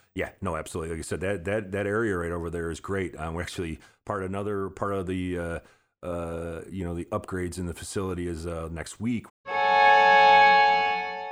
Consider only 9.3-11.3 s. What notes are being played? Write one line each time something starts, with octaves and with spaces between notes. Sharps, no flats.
A4 C#5 F#5 G#5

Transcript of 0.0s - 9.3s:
Yeah, no, absolutely. Like I said, that that that area right over there is great. Um, we're actually part of another part of the uh, uh, you know the upgrades in the facility is uh, next week.